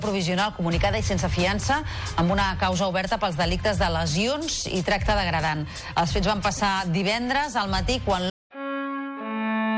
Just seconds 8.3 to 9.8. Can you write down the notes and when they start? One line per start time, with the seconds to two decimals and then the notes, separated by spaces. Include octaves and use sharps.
8.54 C#4
9.22 A3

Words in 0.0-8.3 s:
provisional comunicada i sense fiança amb una causa oberta pels delictes de lesions i tracte degradant. Els fets van passar divendres al matí quan